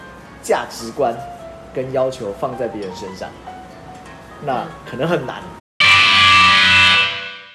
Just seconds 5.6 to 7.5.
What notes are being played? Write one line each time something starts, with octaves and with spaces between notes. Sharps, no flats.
B4 D5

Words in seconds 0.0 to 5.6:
价值观跟要求放在别人身上，那可能很难。